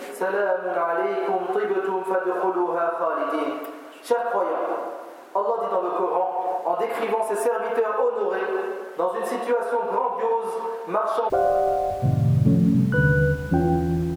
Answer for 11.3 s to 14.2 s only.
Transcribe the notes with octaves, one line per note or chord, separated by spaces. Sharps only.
G4 C5 D5 D#5 F5 F#5
F#2 A2 C3 D#3
F3 A3 C#4
C3 G3
D#2 D3 B4 F#6
E2 E3 C#4 F4 G5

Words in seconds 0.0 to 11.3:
سلام عليكم طبتم فادخلوها خالدين. Chers croyants, Allah dit dans le Coran, en décrivant ses serviteurs honorés, dans une situation grandiose, marchant